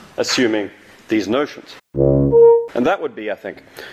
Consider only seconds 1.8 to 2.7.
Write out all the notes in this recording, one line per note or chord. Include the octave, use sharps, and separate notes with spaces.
C#2
A#4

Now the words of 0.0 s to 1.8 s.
assuming these notions.